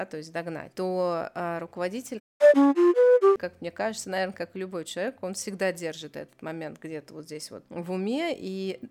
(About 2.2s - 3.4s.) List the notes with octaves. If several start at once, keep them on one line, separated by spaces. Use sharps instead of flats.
D5
C#4
F4
B4
G4